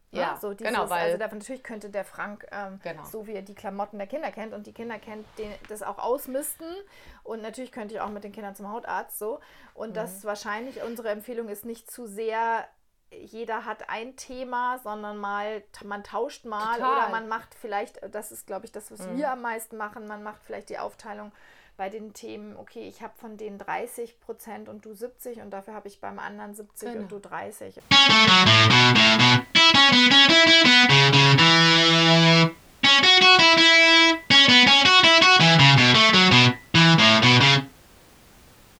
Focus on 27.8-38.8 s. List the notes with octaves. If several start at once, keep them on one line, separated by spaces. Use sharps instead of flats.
C#4
A3
F#3
A2
B2
A2
B2
E4
C#4
B3
C#4
E4
E4
B3
C#3
C#3
E3
C#4
F#4
F#4
E4
E4
C#4
B3
C#4
F#4
E4
F#4
E3
C#3
B2
A3
F#3
B2
E3
A2
B2
C#3